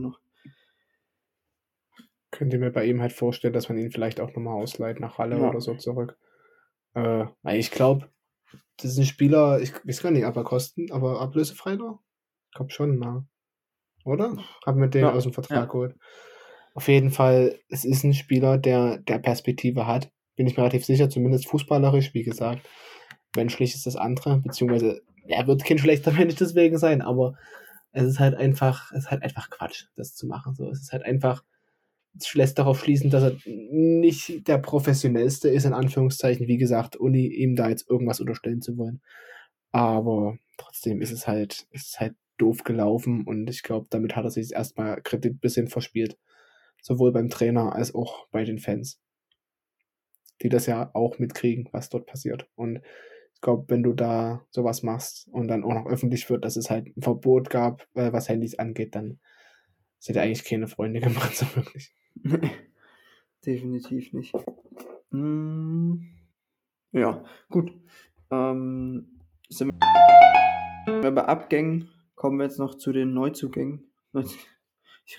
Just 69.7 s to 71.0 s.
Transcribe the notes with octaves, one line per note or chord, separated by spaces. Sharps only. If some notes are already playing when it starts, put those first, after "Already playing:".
Already playing: F2
A5
F5
F5
F#5
G#5
A3